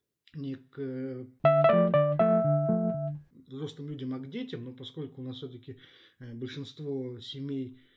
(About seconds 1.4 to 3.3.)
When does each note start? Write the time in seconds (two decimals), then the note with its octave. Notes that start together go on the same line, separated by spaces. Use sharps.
1.44 D3 E5
1.64 E5
1.69 F3 A3 D5
1.94 D3 D5
2.19 F3 A3 E5
2.44 D3
2.69 F3 A3
2.94 D3